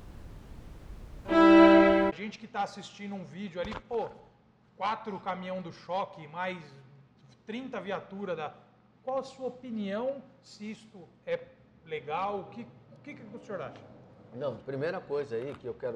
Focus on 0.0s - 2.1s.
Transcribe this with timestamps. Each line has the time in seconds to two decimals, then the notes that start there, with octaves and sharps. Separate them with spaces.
1.30 G3 E4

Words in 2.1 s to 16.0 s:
gente que está assistindo um vídeo ali, pô, quatro caminhão do choque, mais 30 viatura da. Qual a sua opinião se isto é legal? O que, o que, que o senhor acha? Não, primeira coisa aí que eu quero